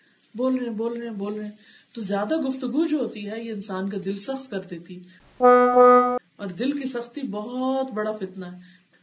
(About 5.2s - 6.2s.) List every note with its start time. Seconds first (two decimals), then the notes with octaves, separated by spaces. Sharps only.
5.43 B3
5.76 B3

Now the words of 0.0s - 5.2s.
بول رہے ہیں، بول رہے ہیں، بول رہے ہیں۔ تو زیادہ گفتگو جو ہوتی ہے، یہ انسان کا دل سخت کر دیتی